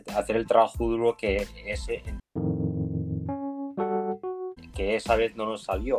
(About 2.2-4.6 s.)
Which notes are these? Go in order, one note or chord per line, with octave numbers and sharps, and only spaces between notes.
F2 A2 D#3
C#4
G3 F#4 A4 F#5
F#4